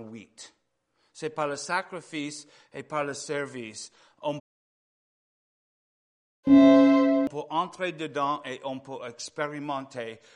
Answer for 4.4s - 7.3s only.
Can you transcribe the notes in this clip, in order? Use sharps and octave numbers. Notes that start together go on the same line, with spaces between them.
C#4 C5 E5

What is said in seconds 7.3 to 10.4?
peut entrer dedans et on peut expérimenter